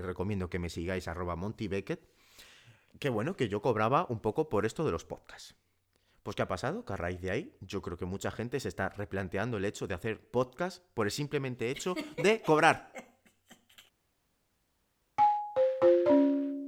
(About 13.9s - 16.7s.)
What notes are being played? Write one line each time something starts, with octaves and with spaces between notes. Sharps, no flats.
G#5
C5
F4 C5
C#4 D5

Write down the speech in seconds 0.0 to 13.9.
recomiendo que me sigáis arroba Monty que bueno, que yo cobraba un poco por esto de los podcasts. Pues ¿qué ha pasado? Que a raíz de ahí yo creo que mucha gente se está replanteando el hecho de hacer podcast por el simplemente hecho de cobrar.